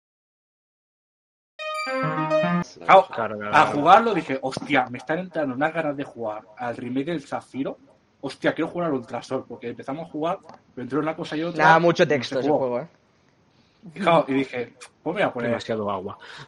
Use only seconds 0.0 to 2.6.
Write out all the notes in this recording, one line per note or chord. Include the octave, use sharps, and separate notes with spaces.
D#5
D7
C4
D#3
D#4
D#5
F3